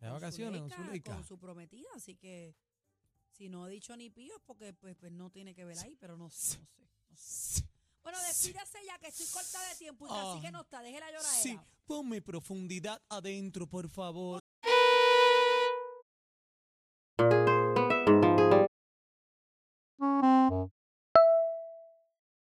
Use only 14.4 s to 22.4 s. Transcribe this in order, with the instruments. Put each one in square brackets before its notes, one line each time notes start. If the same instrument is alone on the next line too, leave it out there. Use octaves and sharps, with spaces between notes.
[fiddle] A#4 B4
[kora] A#2
G#4
C5
B3
E5
G#2
F3
G#4
G3
[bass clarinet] C#4
C4
F#2
[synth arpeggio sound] E5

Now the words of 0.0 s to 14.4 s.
¿De con vacaciones con Zuleika? con su prometida, así que si no ha dicho ni pío es porque pues, pues no tiene que ver ahí, pero no sé, no sé. no sé. Bueno, despídase ya que estoy corta de tiempo y Ah. así que no está, deje la lloradera. Sí, ponme profundidad adentro, por favor.